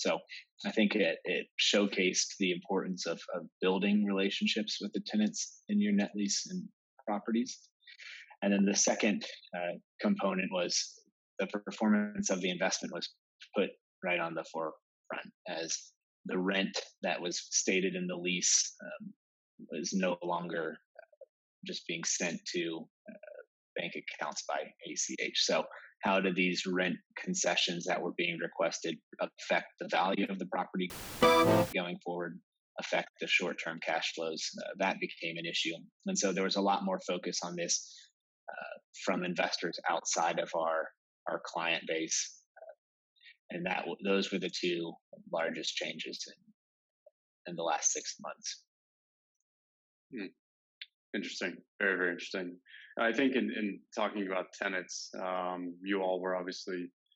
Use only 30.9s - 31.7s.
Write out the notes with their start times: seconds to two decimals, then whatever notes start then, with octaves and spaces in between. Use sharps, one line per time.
31.23 B3 E4 D6
31.44 A2 C3 F3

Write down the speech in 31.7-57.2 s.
going forward? Affect the short term cash flows? Uh, that became an issue. And so, there was a lot more focus on this uh, from investors outside of our, our client base. Uh, and that those were the two largest changes in, in the last six months. Hmm. Interesting. Very, very interesting. I think in, in talking about tenants, um, you all were obviously